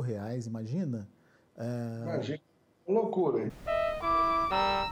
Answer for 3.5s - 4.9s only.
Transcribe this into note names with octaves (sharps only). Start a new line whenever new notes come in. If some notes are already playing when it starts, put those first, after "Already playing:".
D#5 E5
E4 D6
G3 A#5 E6